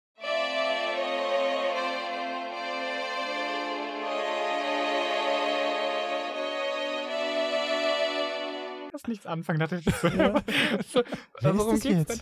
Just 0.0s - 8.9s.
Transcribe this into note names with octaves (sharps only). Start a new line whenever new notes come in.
A3 C4 F4 D5 E5
C#5 D#5
C5 D5
C5
C5 D5
A3 D4 F4 G#4
C#5 D#5
B3 D4 F#4 C#5 D#5
D5 E5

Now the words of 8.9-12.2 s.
erst nichts anfangen. Da dachte ich so, so Wer ist worum das geht's jetzt?